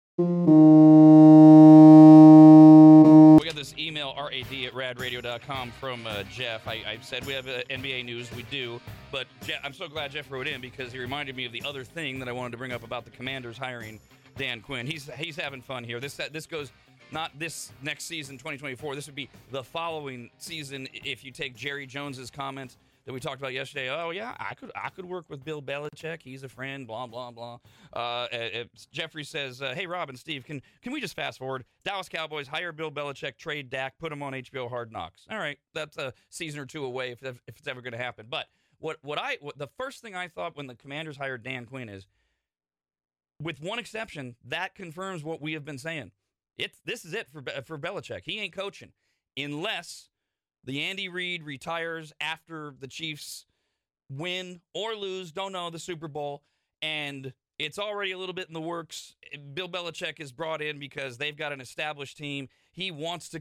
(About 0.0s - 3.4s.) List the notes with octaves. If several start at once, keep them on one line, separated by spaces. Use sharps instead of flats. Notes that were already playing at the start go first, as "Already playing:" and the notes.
F3
D#3
D#3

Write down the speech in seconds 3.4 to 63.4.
we got this email, rad at radradio.com from uh, Jeff. I, I said we have uh, NBA news. We do. But Jeff, I'm so glad Jeff wrote in because he reminded me of the other thing that I wanted to bring up about the Commanders hiring Dan Quinn. He's he's having fun here. This this goes not this next season, 2024. This would be the following season if you take Jerry Jones's comments that we talked about yesterday. Oh yeah, I could I could work with Bill Belichick. He's a friend. Blah blah blah. Uh, Jeffrey says, uh, "Hey Rob and Steve, can can we just fast forward? Dallas Cowboys hire Bill Belichick, trade Dak, put him on HBO Hard Knocks. All right, that's a season or two away if if it's ever going to happen. But what what I what, the first thing I thought when the Commanders hired Dan Quinn is, with one exception, that confirms what we have been saying. It's this is it for for Belichick. He ain't coaching unless the Andy Reid retires after the Chiefs win or lose, don't know the Super Bowl, and it's already a little bit in the works. Bill Belichick is brought in because they've got an established team. He wants to